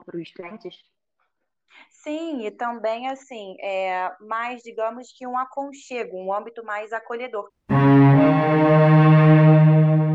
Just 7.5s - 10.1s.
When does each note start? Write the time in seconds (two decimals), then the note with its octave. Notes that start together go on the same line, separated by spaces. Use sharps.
7.71 C#3
8.15 D#3